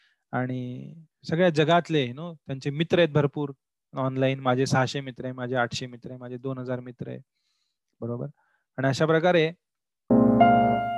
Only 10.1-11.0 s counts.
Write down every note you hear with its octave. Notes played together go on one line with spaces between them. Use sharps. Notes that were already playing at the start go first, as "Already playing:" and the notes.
Already playing: C2 A#2 G#3 C4
F5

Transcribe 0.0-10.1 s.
आणि सगळ्या जगातले नो त्यांचे मित्र आहेत भरपूर. ऑनलाईन माझे सहाशे मित्र आहे माझे आठशे मित्र आहे माझे दोन हजार मित्र आहे. बरोबर? आणि अशा प्रकारे